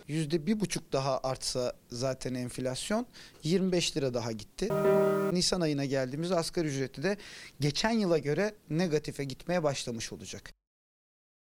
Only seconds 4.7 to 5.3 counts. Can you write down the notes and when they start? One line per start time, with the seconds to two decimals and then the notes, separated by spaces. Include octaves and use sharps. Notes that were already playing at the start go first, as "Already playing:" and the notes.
Already playing: D#3 G3 D#4
4.85 G3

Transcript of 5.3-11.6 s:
Nisan ayına geldiğimizde asgari ücretli de geçen yıla göre negatife gitmeye başlamış olacak.